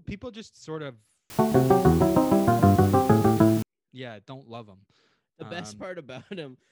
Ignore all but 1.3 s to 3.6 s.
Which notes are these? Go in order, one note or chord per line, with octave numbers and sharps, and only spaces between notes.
A3 F#4
C3 F#4
F#3 G4
E2 F#4
F#3 E4
C4 D#4
G3 E4
A#2 F4
G2 F4
G2 F#4
C4 G4
A2 G#4
A2 G4
A2 E4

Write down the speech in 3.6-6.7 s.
yeah, don't love him. The best Um, part about him